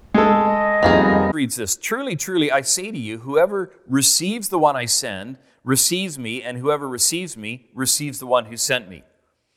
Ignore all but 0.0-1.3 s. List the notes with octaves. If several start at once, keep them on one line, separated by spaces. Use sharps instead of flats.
G#3 A4
D#5
F2 D#3 G3 A#3 B3 G#4